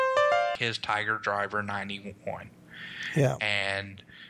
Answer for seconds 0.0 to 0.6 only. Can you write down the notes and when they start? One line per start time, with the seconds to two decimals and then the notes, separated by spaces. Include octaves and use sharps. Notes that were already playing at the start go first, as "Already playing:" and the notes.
Already playing: C5
0.17 D5
0.32 F5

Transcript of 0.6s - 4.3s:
his Tiger Driver 91. Yeah. And